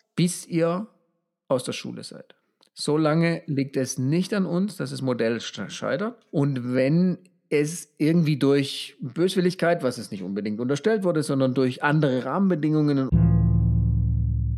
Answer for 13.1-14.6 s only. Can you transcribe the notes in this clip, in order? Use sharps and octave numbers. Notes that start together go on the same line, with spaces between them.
C#2 A2 E3 F3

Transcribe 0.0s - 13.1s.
Bis ihr aus der Schule seid. Solange liegt es nicht an uns, dass das Modell scheitert. Und wenn es irgendwie durch Böswilligkeit, was es nicht unbedingt unterstellt wurde, sondern durch andere Rahmenbedingungen einen